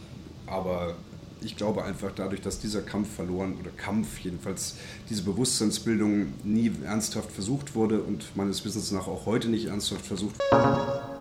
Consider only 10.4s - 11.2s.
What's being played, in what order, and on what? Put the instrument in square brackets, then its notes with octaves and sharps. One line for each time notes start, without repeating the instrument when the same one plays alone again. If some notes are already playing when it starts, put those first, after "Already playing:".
Already playing: [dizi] C#5
[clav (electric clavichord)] A#2 C#3
C#3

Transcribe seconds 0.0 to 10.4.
Aber ich glaube einfach dadurch, dass dieser Kampf verloren oder Kampf jedenfalls diese Bewusstseinsbildung nie ernsthaft versucht wurde und meines Wissens nach auch heute nicht ernsthaft versucht